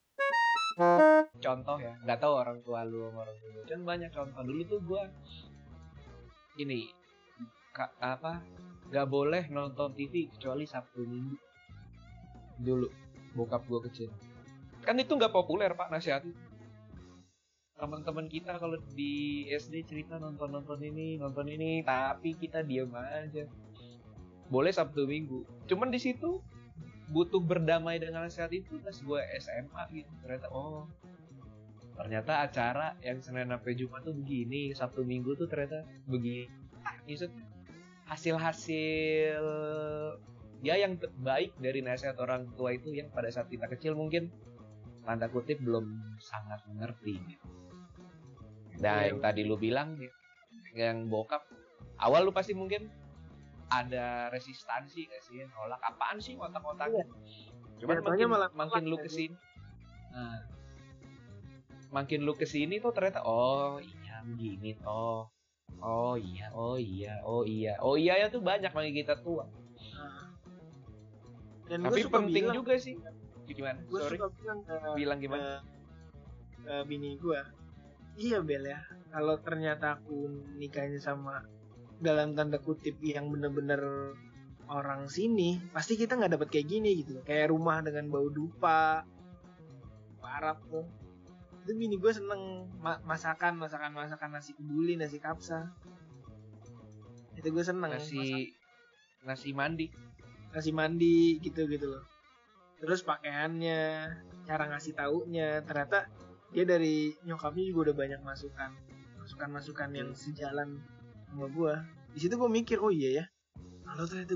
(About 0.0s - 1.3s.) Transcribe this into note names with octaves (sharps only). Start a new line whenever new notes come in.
C#5
A#5
E6
F3
D#4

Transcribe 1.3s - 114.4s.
contoh ya. Nggak tahu orang tua lu sama orang tua kan banyak contoh. Dulu tuh gua ini ka- apa nggak boleh nonton TV kecuali Sabtu Minggu. Dulu bokap gua kecil. Kan itu nggak populer pak nasihat teman-teman kita kalau di SD cerita nonton nonton ini nonton ini tapi kita diam aja. Boleh Sabtu Minggu. Cuman di situ butuh berdamai dengan nasihat itu pas gue SMA gitu ternyata oh. Ternyata acara yang Senin sampai Jumat tuh begini Sabtu Minggu tuh ternyata begini. Ah, maksudnya hasil-hasil ya yang terbaik dari nasihat orang tua itu yang pada saat kita kecil mungkin tanda kutip belum sangat mengerti gitu. Nah, yang tadi lu bilang yang bokap awal lu pasti mungkin ada resistansi gak sih? Nolak apaan sih otak-otaknya cuman Jatuhnya makin, malah makin lu ya, ke sini. Nah, makin lu ke sini tuh ternyata oh iya begini toh. Oh iya oh iya oh iya. Oh iya ya tuh banyak bagi kita tua. Dan tapi penting bilang, juga sih. Gimana? Gue sorry. suka bilang ke, bilang gimana? ke, ke bini gue iya Bel ya. Kalau ternyata aku nikahnya sama dalam tanda kutip yang bener-bener orang sini pasti kita nggak dapat kayak gini gitu. Kayak rumah dengan bau dupa Arab tuh. Itu bini gue seneng ma- masakan masakan masakan nasi kebuli nasi kapsa. Itu gue seneng masak- nasi nasi mandi. Nasi mandi gitu gitu loh. Terus pakaiannya cara ngasih taunya. Ternyata dia dari nyokapnya juga udah banyak masukan. Masukan masukan yang sejalan sama gue di situ gue mikir oh iya ya. Kalau ternyata